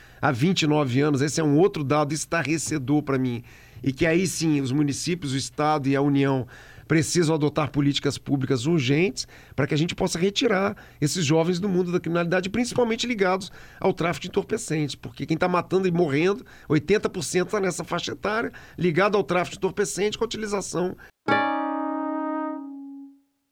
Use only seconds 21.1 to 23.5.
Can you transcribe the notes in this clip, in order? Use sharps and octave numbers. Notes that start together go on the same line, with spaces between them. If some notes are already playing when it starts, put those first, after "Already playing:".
C#4 D#4 D5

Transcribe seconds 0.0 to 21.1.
a 29 anos, esse é um outro dado estarrecedor para mim e que aí sim os municípios, o Estado e a União precisam adotar políticas públicas urgentes para que a gente possa retirar esses jovens do mundo da criminalidade, principalmente ligados ao tráfico de entorpecentes, porque quem está matando e morrendo, 80% está nessa faixa etária, ligado ao tráfico de entorpecentes com a utilização